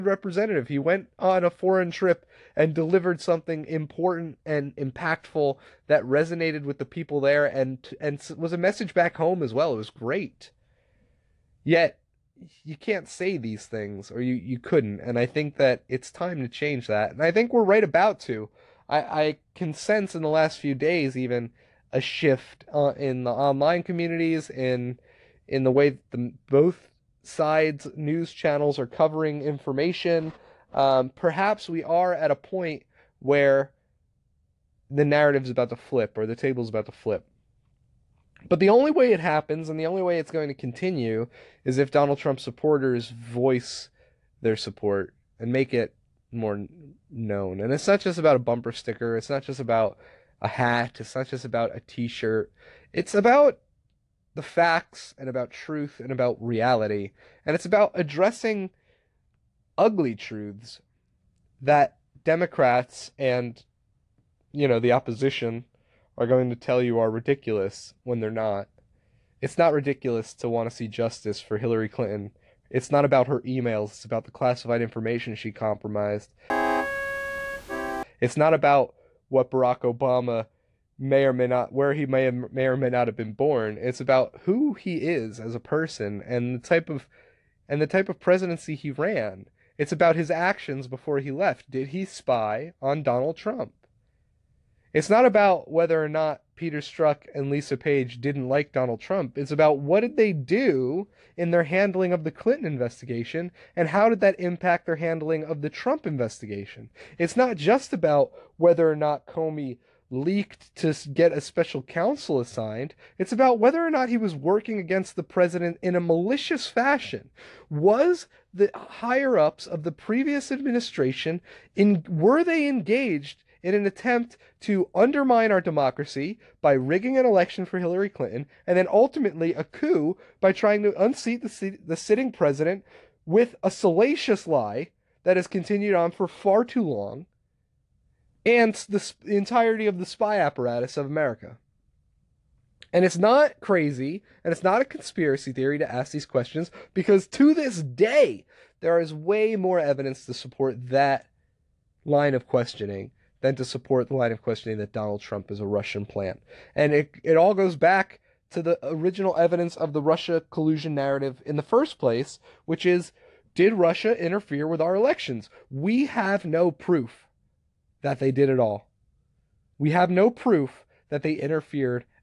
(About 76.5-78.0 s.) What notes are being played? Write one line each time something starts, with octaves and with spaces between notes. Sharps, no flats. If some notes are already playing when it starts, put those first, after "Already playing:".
Already playing: C4 E4 G#4 C#5
C4 E4 G4 C#5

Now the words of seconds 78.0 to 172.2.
It's not about what Barack Obama may or may not where he may have, may or may not have been born. It's about who he is as a person and the type of and the type of presidency he ran. It's about his actions before he left. Did he spy on Donald Trump? It's not about whether or not Peter Strzok and Lisa Page didn't like Donald Trump. It's about what did they do in their handling of the Clinton investigation and how did that impact their handling of the Trump investigation. It's not just about whether or not Comey leaked to get a special counsel assigned. It's about whether or not he was working against the president in a malicious fashion. Was the higher ups of the previous administration in were they engaged in an attempt to undermine our democracy by rigging an election for Hillary Clinton and then ultimately a coup by trying to unseat the, the sitting president with a salacious lie that has continued on for far too long and the entirety of the spy apparatus of America. And it's not crazy and it's not a conspiracy theory to ask these questions because to this day, there is way more evidence to support that line of questioning than to support the line of questioning that Donald Trump is a Russian plant. And it, it all goes back to the original evidence of the Russia collusion narrative in the first place, which is did Russia interfere with our elections? We have no proof that they did it all. We have no proof that they interfered